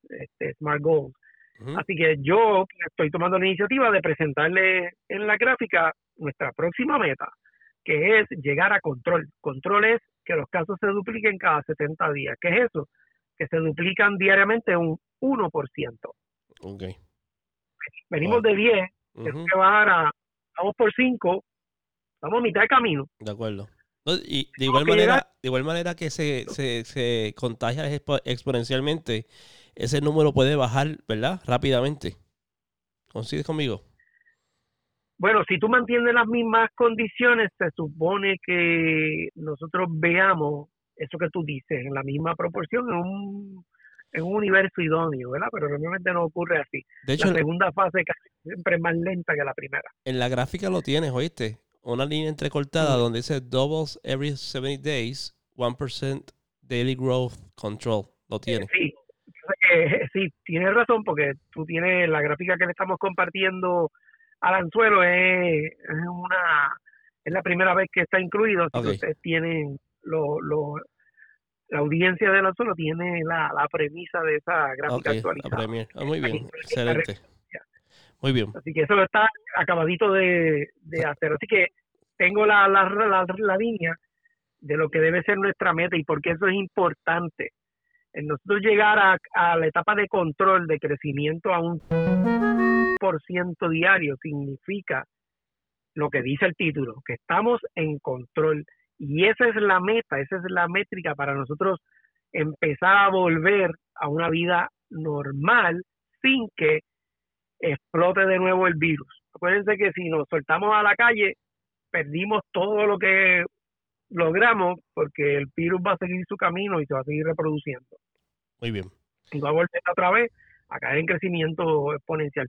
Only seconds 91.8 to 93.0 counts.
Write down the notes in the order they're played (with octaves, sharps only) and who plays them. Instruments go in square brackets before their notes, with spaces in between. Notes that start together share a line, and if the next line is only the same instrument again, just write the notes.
[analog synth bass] E3 [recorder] B4
[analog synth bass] F#3
[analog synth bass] A#3 [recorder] A#4
[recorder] G#4
F#4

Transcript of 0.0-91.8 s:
este, smart goals. Así que yo estoy tomando la iniciativa de presentarle en la gráfica nuestra próxima meta, que es llegar a control. Control es que los casos se dupliquen cada 70 días. ¿Qué es eso? Que se duplican diariamente un 1%. Okay. Venimos de 10, uh -huh. que bajar a, 2 por 5, Estamos a mitad de camino. De acuerdo. y de igual, manera, de igual manera que se, se, se contagia exponencialmente, ese número puede bajar, ¿verdad? Rápidamente. ¿Coincides conmigo? Bueno, si tú mantienes las mismas condiciones, se supone que nosotros veamos eso que tú dices en la misma proporción en un, en un universo idóneo, ¿verdad? Pero realmente no ocurre así. De hecho, la segunda fase siempre es más lenta que la primera. En la gráfica lo tienes, ¿oíste? una línea entrecortada donde dice doubles every 70 days, 1% daily growth control. Lo tiene. Sí, eh, sí, tienes razón porque tú tienes la gráfica que le estamos compartiendo al anzuelo es, una es la primera vez que está incluido. Ustedes tienen lo, lo, la audiencia del anzuelo tiene la, la premisa de esa gráfica actualizada. Ah, muy bien, excelente. Muy bien. Así que eso está acabadito de, hacer. Así que tengo la, la, la, línea de lo que debe ser nuestra meta y por qué eso es importante. En nosotros llegar a, a la etapa de control de crecimiento a un